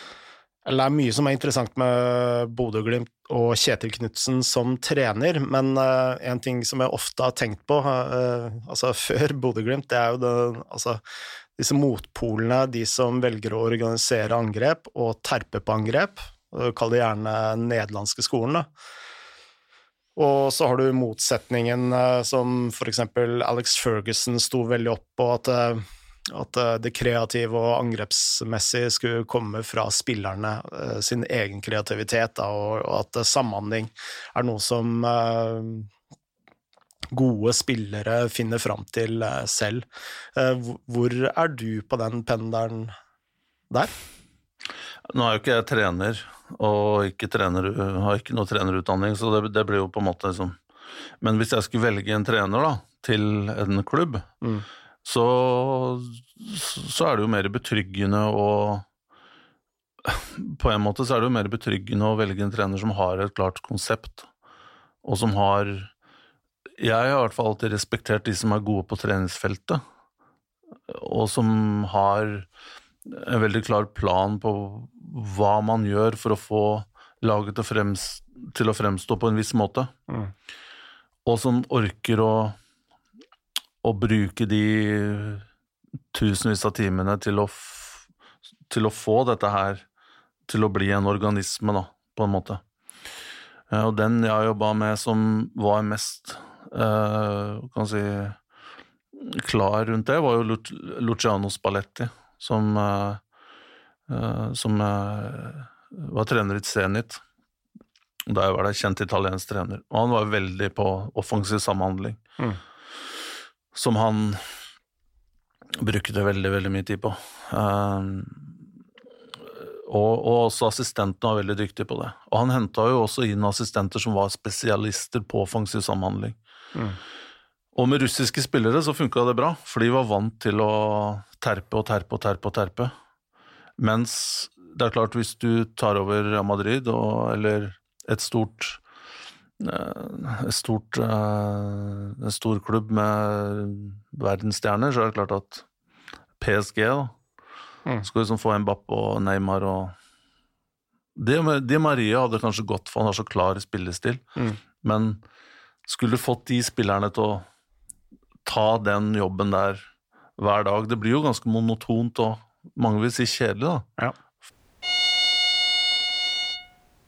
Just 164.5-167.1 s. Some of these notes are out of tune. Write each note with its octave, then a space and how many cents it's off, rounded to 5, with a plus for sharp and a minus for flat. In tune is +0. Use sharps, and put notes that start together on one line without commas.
F#5 -35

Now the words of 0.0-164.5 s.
Eller det er mye som er interessant med Bodø-Glimt og Kjetil Knutsen som trener, men en ting som jeg ofte har tenkt på, altså før Bodø-Glimt, det er jo det, altså, disse motpolene, de som velger å organisere angrep og terpe på angrep, kall det gjerne nederlandske skolen, da. Og så har du motsetningen eh, som eksempel Alex Ferguson sto veldig opp på, at, eh, at eh, det kreative og angrepsmessige skulle komme fra spillerne sin egen kreativitet, da, og, at samhandling er noe som gode spillere finner fram til selv. Hvor er du på den pendelen der? Nå er jo ikke jeg trener, og ikke trener, har ikke noe trenerutdanning, så det, det blir jo på en måte liksom Men hvis jeg skulle velge en trener da, til en klubb, Mm. så, så er det jo mer betryggende å På en måte så er det jo mer betryggende å velge en trener som har et klart konsept, og som har Jeg har i hvert fall alltid respektert de som er gode på treningsfeltet, og som har en veldig klar plan på hva man gjør for å få laget til frems, til å fremstå på en viss måte, Mm. og som orker å, å bruke de tusenvis av timene til å, til å få dette her til å bli en organisme, da, på en måte. Eh, Og den jeg jobba med som var mest eh, kan si, klar rundt det, var jo Luciano Spalletti, som, eh, eh, som eh, var trener i Zenit. Da jeg var der, kjent italiensk trener. Og han var veldig på offensiv samhandling, Mm. som han brukte veldig, veldig mye tid på. Og, og også assistentene var veldig dyktige på det. Og han henta jo også inn assistenter som var spesialister på offensiv samhandling. Mm. Og med russiske spillere så funka det bra, for de var vant til å terpe og terpe og terpe og terpe. Mens det er klart, hvis du tar over Madrid og, eller et stort eh, et stort, eh, en stor klubb med verdensstjerner, så er det klart at PSG da, Mm. skal liksom få Mbapp og Neymar og Di Maria hadde kanskje gått for han har så klar spillestil, Mm. men skulle fått de spillerne til å ta den jobben der hver dag Det blir jo ganske monotont og mange vil si kjedelig, da. Ja.